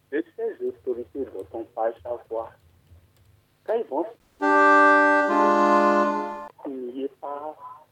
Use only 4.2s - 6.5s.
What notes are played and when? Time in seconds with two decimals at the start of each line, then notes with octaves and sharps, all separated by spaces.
4.41 D4 G4
5.29 G#3 D4 F4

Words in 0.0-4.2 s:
De ces autorités dont on parle chaque fois, quand ils vont